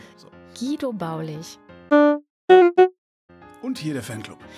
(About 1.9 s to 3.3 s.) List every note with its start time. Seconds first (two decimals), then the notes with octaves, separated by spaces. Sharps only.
1.92 D4
2.50 F#4
2.62 F4
2.78 F#4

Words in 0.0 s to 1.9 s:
So. Guido Baulich,